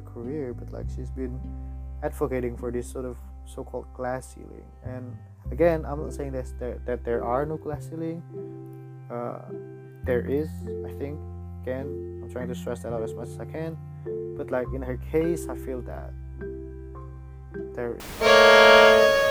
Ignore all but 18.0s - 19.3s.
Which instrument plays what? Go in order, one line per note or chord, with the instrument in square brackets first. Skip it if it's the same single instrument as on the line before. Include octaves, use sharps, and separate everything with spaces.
[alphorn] A3 [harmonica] A#3 A#4 [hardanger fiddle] C#5 [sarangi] D#5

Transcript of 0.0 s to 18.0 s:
career. But like she's been advocating for this sort of so-called glass ceiling. And again, I'm not saying that there, that there are no glass ceiling. Uh, there is, I think. Again, I'm trying to stress that out as much as I can. But like in her case, I feel that there